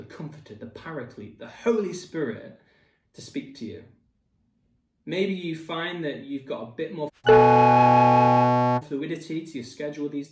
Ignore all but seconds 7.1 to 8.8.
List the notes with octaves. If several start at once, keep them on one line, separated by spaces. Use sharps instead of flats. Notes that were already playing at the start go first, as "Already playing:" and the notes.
B2 A4 G#5 F#6